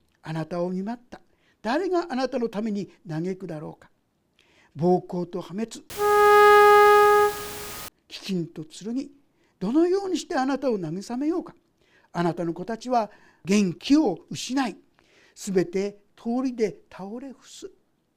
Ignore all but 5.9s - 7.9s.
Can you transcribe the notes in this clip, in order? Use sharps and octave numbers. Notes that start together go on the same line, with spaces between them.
G#4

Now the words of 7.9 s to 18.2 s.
飢饉と剣どのようにしてあなたを慰めようか。あなたの子たちは元気を失い全て通りで倒れ伏す